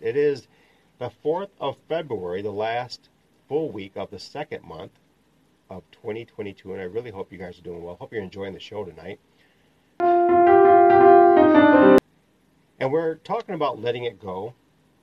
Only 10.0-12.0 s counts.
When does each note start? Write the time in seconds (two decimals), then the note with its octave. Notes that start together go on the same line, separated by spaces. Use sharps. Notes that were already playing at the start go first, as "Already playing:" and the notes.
Already playing: F4
10.29 F4
10.47 G4
10.65 F4
10.90 G4
11.01 F4
11.37 D#4
11.54 D4
11.73 C4
11.82 G3